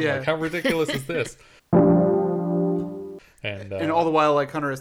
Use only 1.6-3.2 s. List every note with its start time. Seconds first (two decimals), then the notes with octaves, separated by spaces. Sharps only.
1.73 F3 G3 D4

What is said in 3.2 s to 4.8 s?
And, uh, And all the while, like Hunter S.